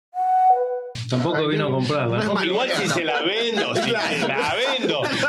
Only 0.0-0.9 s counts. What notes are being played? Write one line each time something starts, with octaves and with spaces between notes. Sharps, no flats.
F#5
B4